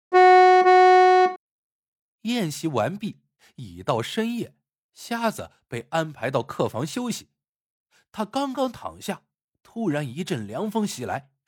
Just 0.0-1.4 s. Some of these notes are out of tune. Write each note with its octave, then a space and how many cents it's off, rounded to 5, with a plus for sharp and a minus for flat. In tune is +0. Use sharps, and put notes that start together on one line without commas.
F#4 -10
F#4 -10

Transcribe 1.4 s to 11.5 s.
宴席完毕。已到深夜，瞎子被安排到客房休息。他刚刚躺下，突然一阵凉风袭来，